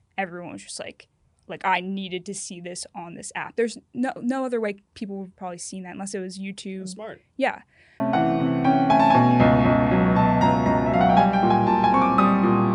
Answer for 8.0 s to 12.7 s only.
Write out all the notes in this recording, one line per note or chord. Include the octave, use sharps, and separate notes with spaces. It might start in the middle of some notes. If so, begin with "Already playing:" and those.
Already playing: C3 A3 C#4
E3 F#5
C3
C#4 G5
A3 G#5
A5
B2 G#5
C#2
C#2
F#3
B2 A5
C#2 A#5
C#2 A#5
E5
F#3 F5
F#5
G5
G3 G#5
G5
A#2
G#5
A#2 A5
G#5
C4 C#6
D6
G3 D#6
A#2